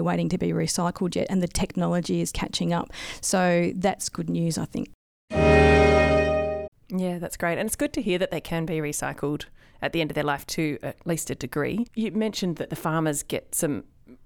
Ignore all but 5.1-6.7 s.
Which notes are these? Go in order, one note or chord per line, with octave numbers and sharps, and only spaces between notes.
D#2 C#3 G3 D#5